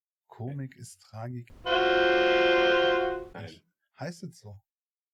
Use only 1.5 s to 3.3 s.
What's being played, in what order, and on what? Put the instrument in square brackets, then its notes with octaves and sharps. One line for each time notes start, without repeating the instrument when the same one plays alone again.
[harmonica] F4 F#4 C5